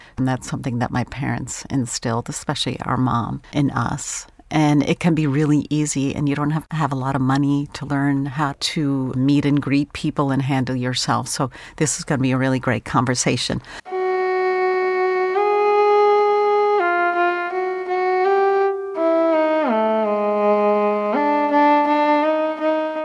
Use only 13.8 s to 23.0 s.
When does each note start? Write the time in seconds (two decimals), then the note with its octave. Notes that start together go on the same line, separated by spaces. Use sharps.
13.90 F#4
15.35 G#4
16.80 F4
17.16 F4
17.52 F#4
17.88 F#4
18.25 G4
18.97 E4
19.33 D#4
19.70 A3
20.06 G#3
21.14 D4
21.51 D4
21.87 D4
22.23 D#4
22.60 D#4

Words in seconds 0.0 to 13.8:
And that's something that my parents instilled, especially our mom, in us. And it can be really easy, and you don't have to have a lot of money to learn how to meet and greet people and handle yourself. So, this is going to be a really great conversation.